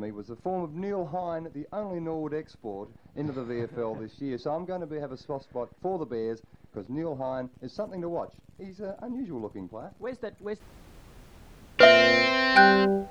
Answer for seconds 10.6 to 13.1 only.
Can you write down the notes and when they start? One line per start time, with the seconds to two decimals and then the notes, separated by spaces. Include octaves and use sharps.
11.80 A#2 C4 B4 E5
12.56 G3 G5 F#6 G6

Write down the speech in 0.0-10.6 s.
me was the form of Neil Hine, the only Norwood export into the VFL this year. So I'm going to be, have a soft spot for the Bears because Neil Hine is something to watch. He's an unusual looking player. Where's that? Where's